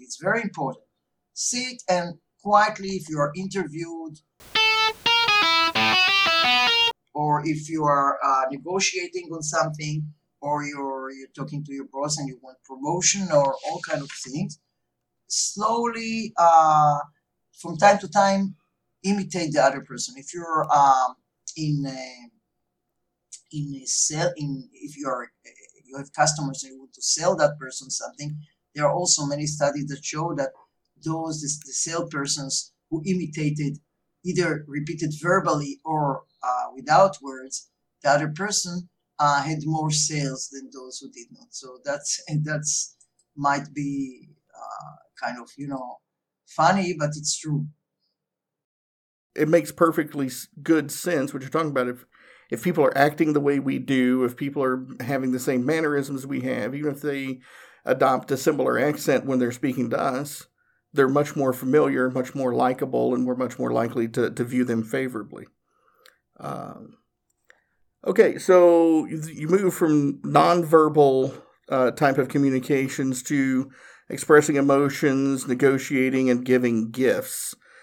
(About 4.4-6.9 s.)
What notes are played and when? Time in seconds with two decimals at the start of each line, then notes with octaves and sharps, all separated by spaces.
4.56 A4
5.06 A#4
5.28 G#4
5.43 E4
5.76 A2
5.92 F#4
6.09 G4
6.27 E4
6.44 B3
6.67 A#4